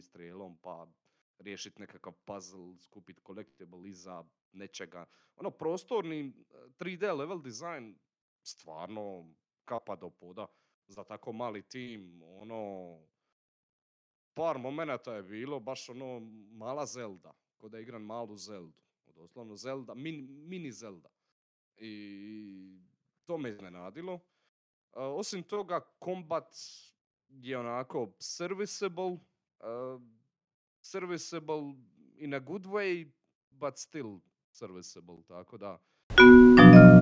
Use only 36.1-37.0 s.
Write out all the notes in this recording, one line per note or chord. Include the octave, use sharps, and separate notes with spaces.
B3 F#4
B2 F3 F#3 D4
D#5 F6